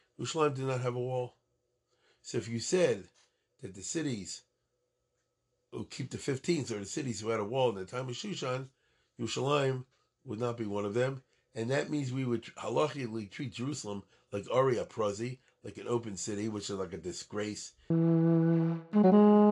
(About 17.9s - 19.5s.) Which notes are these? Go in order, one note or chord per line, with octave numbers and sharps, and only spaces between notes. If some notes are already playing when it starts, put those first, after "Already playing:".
Already playing: E3
G#3
F#3
G#3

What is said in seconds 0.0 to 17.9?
Jerusalem did not have a wall. So if you said that the cities who keep the 15th or the cities who had a wall in the time of Shushan, Yerushalayim would not be one of them. And that means we would halachically treat Jerusalem like Aria Prazi, like an open city, which is like a disgrace